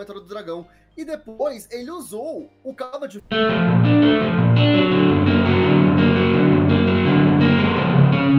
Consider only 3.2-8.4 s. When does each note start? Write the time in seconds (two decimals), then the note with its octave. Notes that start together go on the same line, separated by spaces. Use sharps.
3.32 A3
3.49 F3
3.67 A#2
3.85 D4
4.02 A3
4.21 F3
4.38 A#2
4.56 D4
4.74 F#3
4.91 D3
5.09 F#2
5.26 A#3
5.45 F#3
5.63 D3
5.80 F#2
5.98 A#3
6.16 F#3
6.34 D3
6.51 F#2
6.69 A#3
6.87 F#3
7.05 D3
7.23 F#2
7.41 A#3
7.58 G#3
7.76 F3
7.94 C#3
8.12 C#4